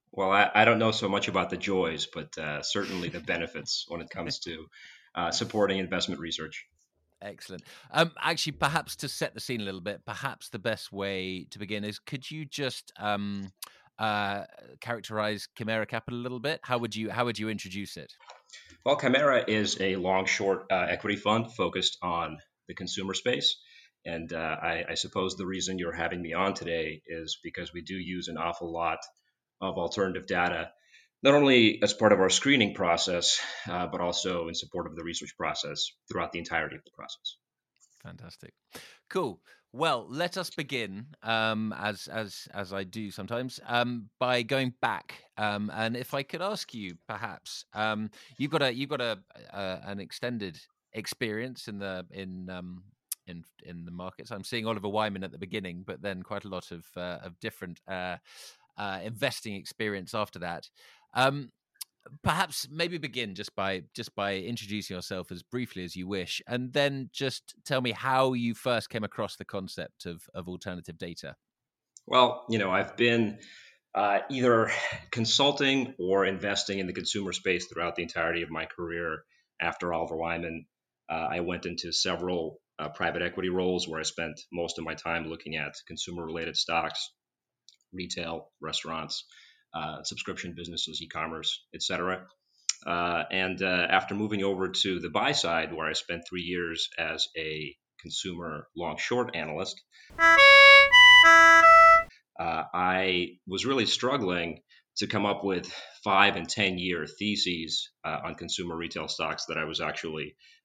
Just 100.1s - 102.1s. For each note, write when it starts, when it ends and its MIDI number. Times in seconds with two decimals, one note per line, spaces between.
100.20 100.33 64
100.37 100.82 73
100.92 101.19 83
101.24 101.58 64
101.62 101.96 76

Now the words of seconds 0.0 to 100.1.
Well, I, I, don't know so much about the joys, but uh, certainly the benefits when it comes to uh, supporting investment research. Excellent. Um, actually, perhaps to set the scene a little bit, perhaps the best way to begin is could you just um, uh, characterize Chimera Capital a little bit? How would you how would you introduce it? Well, Chimera is a long short uh, equity fund focused on the consumer space. And uh, I, I suppose the reason you're having me on today is because we do use an awful lot of alternative data not only as part of our screening process, uh, but also in support of the research process throughout the entirety of the process. Fantastic, cool. Well, let us begin, um, as as as I do sometimes, um, by going back. Um, and if I could ask you, perhaps um, you've got a you've got a, a, an extended experience in the in um, in in the markets. I'm seeing Oliver Wyman at the beginning, but then quite a lot of uh, of different uh, uh, investing experience after that. Um, perhaps maybe begin just by just by introducing yourself as briefly as you wish, and then just tell me how you first came across the concept of of alternative data. Well, you know, I've been uh, either consulting or investing in the consumer space throughout the entirety of my career. After Oliver Wyman, uh, I went into several uh, private equity roles where I spent most of my time looking at consumer related stocks, retail, restaurants, uh, subscription businesses, e-commerce, etc. Uh, and uh, after moving over to the buy side, where I spent three years as a consumer long short analyst,